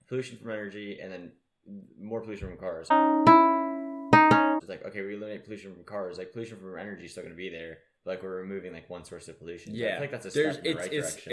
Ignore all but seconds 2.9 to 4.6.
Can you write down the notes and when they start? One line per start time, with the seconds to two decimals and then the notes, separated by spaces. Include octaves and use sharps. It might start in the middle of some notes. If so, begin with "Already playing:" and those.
Already playing: C#4 D#4
3.27 E4
4.13 D#4
4.31 C#4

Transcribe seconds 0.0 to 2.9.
pollution from energy, and then more pollution from cars.